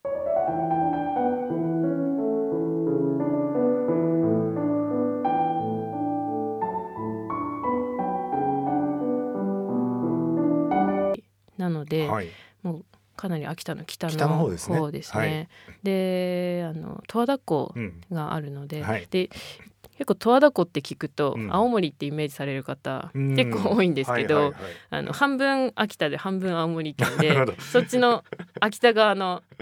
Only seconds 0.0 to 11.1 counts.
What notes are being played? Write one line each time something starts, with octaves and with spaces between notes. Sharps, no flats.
C#5
D5
E5
F#5
E3 G5
G5
D4
G5
B3 F#5
E3
C#4
A3
E3
C#3
D4
B3
E3
A2
D4
B3
E3 G5
A2
D4
A3
F#3 A5
A2 B5
D4 C#6
B3 B5
F#3 G5
C#3 G5
D4 F#5
B3
G3
B2
E3
D4
G3 F#5
D5